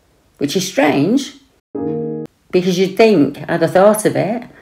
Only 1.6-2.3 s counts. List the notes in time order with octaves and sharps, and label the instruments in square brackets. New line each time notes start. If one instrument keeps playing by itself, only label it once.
[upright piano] D#3 A#3 D#4 G#4